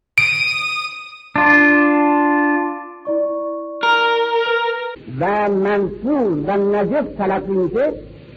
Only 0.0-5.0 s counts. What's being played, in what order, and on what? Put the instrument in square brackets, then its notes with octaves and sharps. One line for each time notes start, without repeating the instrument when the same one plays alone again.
[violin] D#6 D#7 [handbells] D7
[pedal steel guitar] D4 F4
[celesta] E4 D5 C#6
[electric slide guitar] A#4
[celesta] B4 F6